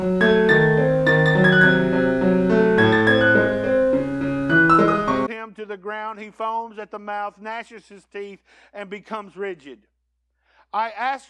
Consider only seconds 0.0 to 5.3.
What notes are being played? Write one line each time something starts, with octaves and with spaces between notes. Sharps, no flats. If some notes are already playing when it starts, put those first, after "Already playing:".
Already playing: F#3
A3 G#6
D#3 A6
C4
D#3 A6
A6
F#3
G#6
F#6
C3 G#6
C3
F#3
A3
A2 G#6
A6
C4 G#6
F#6
G#3
C4
C#3
C#3
E3 F#6
E6
G#3
D#6
C3 C#6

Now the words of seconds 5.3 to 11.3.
him to the ground. He foams at the mouth, gnashes his teeth, and becomes rigid. I asked